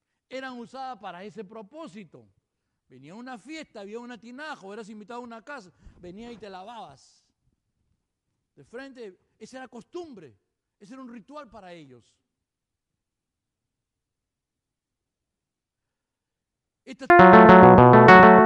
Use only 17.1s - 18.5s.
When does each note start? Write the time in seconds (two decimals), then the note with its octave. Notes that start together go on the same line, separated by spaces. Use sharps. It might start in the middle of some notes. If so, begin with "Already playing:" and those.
Already playing: F4
17.19 F#3
17.33 A3
17.49 F#3
17.63 B2
17.78 B2
17.93 A3
18.08 F#3 F#4
18.23 A3